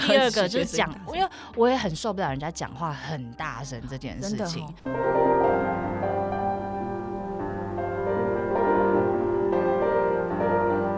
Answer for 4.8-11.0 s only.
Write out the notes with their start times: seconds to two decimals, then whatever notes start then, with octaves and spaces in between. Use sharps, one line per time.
4.85 C3 C5
4.94 A#4
5.03 F3 G4 C5
5.15 A#4 D5
5.25 F2
5.41 G5
5.44 G2 C5 F5
5.64 F3
5.83 G2
6.02 G3 D5 G5
6.22 G3
6.32 D5 G5
6.41 A#2
6.61 G3
6.80 A#2
6.99 G3
7.19 F3
7.39 G2
7.58 F3
7.78 G3 C5 F5
7.97 G3
8.06 A#4 D5
8.16 A#2
8.36 G3 G4 C5
8.51 G4
8.55 G3 F4 A#4
8.65 D4
8.74 G2 F4
8.94 A#2 D4 G4
9.14 A#2
9.33 G3
9.52 F3 G4 C5
9.72 F3
9.81 A#4 D5
9.91 F3
10.11 F3
10.30 G2
10.40 A#4 D5
10.49 F3
10.69 G3 D4 G4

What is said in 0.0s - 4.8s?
第二个就是讲因为我也很受不了人家讲话很大声这件事情。